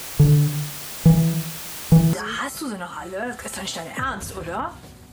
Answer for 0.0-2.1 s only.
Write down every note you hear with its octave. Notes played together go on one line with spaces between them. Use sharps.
D3
E3
E3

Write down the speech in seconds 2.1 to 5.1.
Ja, hast du sie noch alle? Das ist doch nicht dein Ernst, oder?